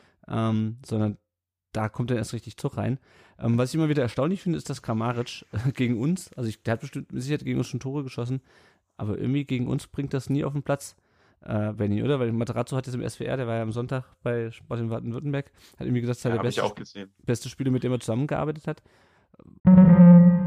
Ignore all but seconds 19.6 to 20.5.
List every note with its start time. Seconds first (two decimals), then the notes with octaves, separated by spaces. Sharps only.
19.67 F#3
19.77 F#3
19.87 F3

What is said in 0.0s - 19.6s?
ähm, sondern da kommt dann erst richtig Zug rein. Ähm, was ich immer wieder erstaunlich finde, ist, dass Kramaric äh, gegen uns, also ich, der hat bestimmt mit Sicherheit gegen uns schon Tore geschossen, aber irgendwie gegen uns bringt das nie auf den Platz, äh, Benny, oder? Weil Materazzo hat jetzt im SWR, der war ja am Sonntag bei Sport in Baden-Württemberg, hat irgendwie gesagt, das sei Ja, der beste, beste Spieler, mit dem er zusammengearbeitet hat.